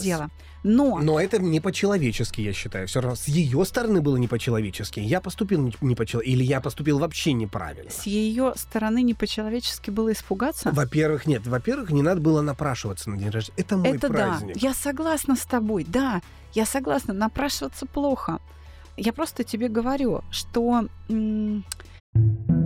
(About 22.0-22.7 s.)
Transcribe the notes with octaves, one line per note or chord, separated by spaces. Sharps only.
A2
E3 B3